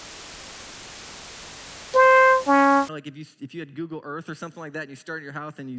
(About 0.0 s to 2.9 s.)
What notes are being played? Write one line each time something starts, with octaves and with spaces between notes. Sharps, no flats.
C5
C#4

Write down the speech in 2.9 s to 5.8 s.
of like if you, if you had Google Earth or something like that, and you start in your house and you